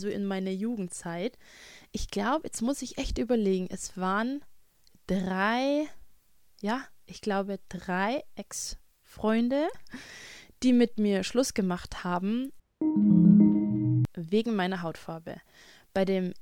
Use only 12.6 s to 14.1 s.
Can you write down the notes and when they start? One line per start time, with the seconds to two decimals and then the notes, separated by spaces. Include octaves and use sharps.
12.81 D#4
12.96 G#3
13.10 F3
13.25 G#3
13.40 D#4
13.55 D#4
13.70 B2
13.85 B2